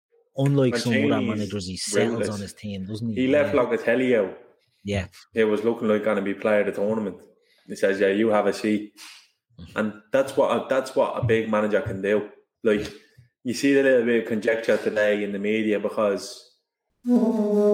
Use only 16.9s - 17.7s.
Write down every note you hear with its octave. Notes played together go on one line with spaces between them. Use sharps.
B3
G#3
A3
A3
G#3
G#3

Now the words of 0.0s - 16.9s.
unlike Mancini's some other managers, he settles on his team, doesn't he? He left yeah. Locatelli out. Yeah. It was looking like going to be player of the tournament. He says, "Yeah, you have a seat," and that's what that's what a big manager can do. Like you see a little bit of conjecture today in the media because